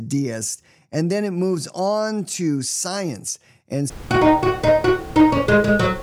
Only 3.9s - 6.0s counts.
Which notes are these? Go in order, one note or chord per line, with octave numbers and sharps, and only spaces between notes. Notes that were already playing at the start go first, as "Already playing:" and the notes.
F#4
D#4
F#4
D#4
F#4
D#4
C#4
G#3
G#3
F#3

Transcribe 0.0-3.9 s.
a deist. And then it moves on to science. And